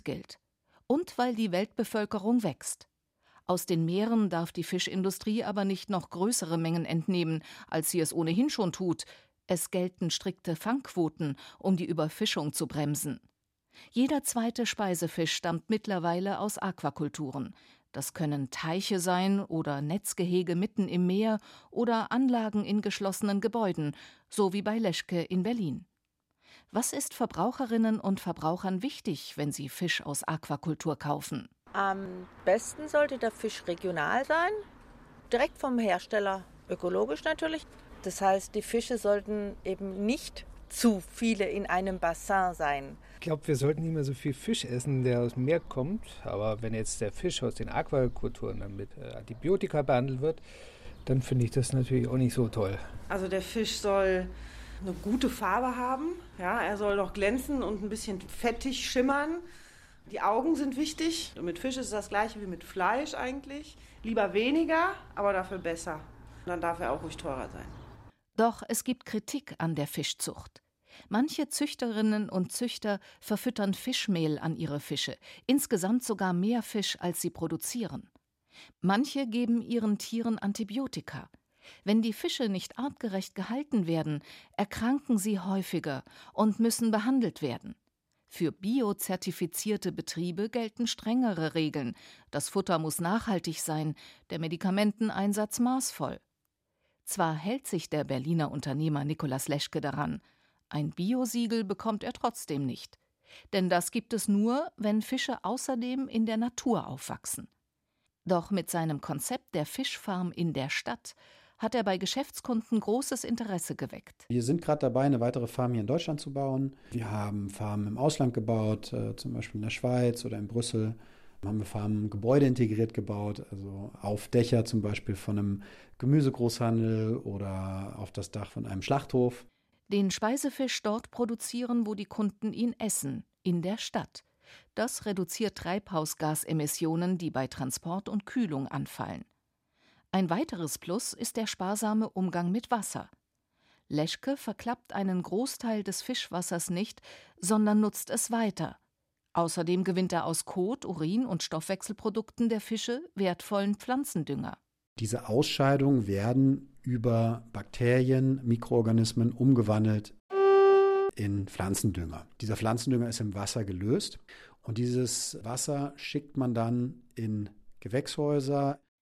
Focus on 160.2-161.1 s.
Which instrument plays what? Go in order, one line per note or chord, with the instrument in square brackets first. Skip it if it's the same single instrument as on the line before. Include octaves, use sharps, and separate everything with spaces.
[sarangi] G4